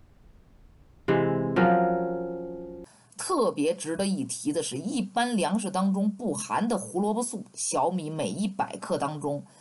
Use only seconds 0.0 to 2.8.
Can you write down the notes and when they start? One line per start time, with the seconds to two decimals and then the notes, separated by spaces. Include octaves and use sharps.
1.08 C3 E3 G#3
1.56 F3 F#3 C#4 A#4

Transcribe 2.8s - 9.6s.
特别值得一提的是，一般粮食当中不含的胡萝卜素，小米每一百克当中